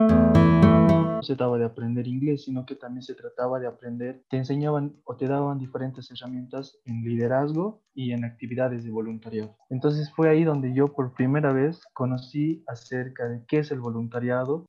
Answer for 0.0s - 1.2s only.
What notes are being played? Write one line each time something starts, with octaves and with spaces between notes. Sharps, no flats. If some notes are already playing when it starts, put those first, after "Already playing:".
Already playing: A3
E2
E3
A3
A3